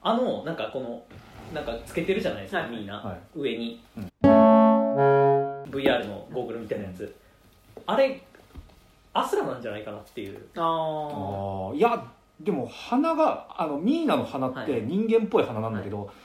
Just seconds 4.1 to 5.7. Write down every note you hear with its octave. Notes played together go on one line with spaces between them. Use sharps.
A3 C#4
C#3